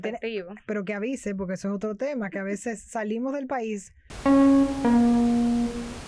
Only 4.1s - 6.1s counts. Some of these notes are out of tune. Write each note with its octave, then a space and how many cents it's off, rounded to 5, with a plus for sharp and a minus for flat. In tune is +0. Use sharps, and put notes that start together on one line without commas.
C#4 -15
A#3 +30